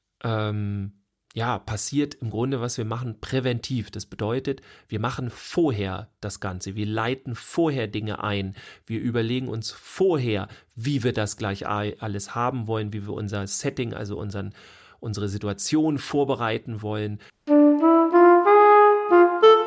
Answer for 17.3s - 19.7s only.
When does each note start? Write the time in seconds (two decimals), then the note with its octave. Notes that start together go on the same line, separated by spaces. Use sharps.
17.49 D4
17.81 E4
18.13 F4
18.46 G#4
19.11 F4
19.42 A4